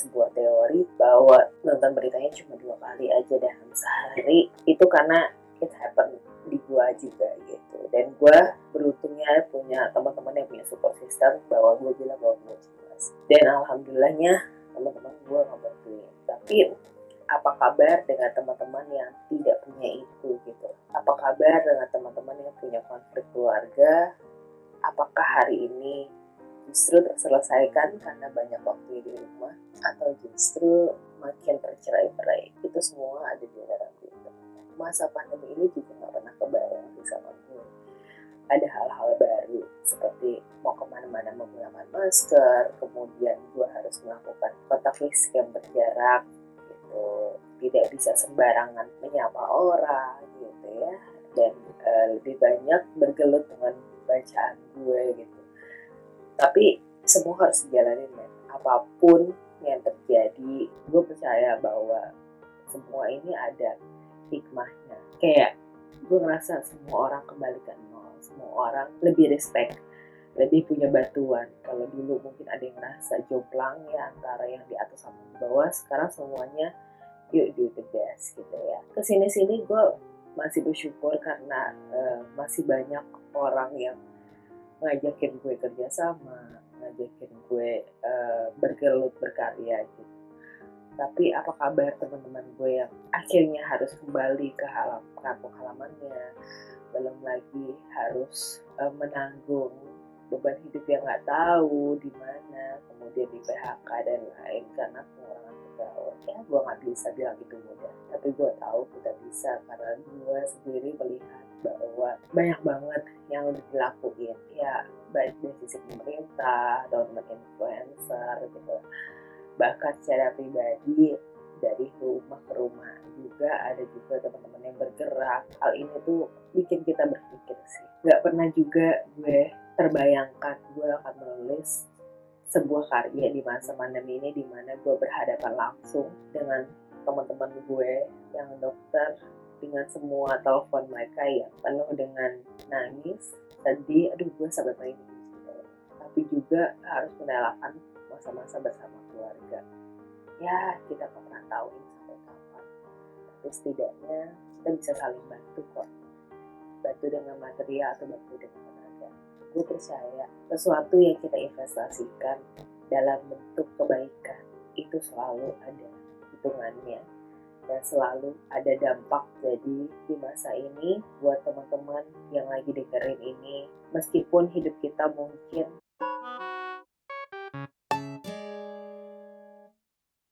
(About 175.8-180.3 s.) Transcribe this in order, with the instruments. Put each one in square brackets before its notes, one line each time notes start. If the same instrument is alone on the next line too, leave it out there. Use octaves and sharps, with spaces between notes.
[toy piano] D#4 C5 B5 [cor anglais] C#5
[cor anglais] B3
F#4
[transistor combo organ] C#5
G4
C#3
[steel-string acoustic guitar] C#3 E5 [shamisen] A5
[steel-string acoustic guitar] G#3 G#4 D5